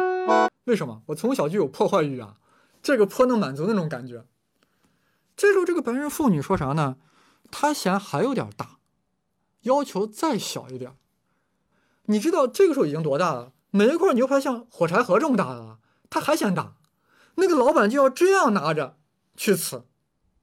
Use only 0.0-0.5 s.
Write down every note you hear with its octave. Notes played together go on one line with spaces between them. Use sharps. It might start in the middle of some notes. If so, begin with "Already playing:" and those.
Already playing: F#4
A3 E4 B4 F#5